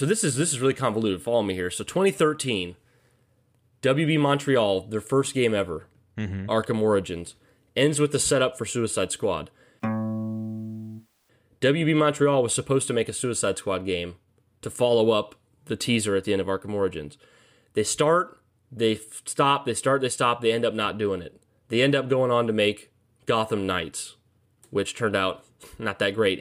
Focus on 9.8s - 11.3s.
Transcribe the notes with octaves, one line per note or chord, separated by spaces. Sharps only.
A2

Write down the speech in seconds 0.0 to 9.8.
So this is this is really convoluted. Follow me here. So 2013, WB Montreal, their first game ever, Arkham Origins, ends with the setup for Suicide Squad.